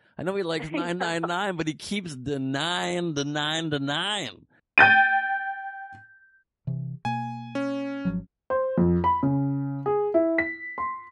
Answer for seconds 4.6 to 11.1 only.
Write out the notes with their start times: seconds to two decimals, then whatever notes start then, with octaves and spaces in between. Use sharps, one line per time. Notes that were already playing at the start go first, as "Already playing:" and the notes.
4.78 G5 G6 A6 D#7
6.67 C3 E3
7.05 B2 A#3 G#5
7.55 C#4
8.05 G#1 F3 F#3
8.50 C5
8.78 F2
9.04 B5
9.23 C#3
9.86 G#4
10.14 E4
10.38 B6
10.78 C6